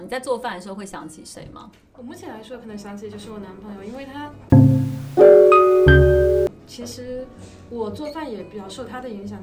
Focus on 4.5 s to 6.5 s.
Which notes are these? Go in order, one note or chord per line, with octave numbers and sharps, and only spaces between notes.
A2 C#3 C4
F#4 G#4 D5
D#6
D2 C#3 G6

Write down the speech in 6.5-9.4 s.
其实我做饭也比较受他的影响。